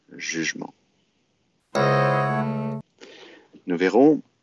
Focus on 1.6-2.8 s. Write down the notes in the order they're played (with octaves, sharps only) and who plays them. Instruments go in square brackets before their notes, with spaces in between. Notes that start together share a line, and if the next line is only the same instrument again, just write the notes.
[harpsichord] C#2 [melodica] E4 C#5 F#5 [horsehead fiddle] C5 D#5
[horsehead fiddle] A3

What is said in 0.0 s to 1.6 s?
jugement.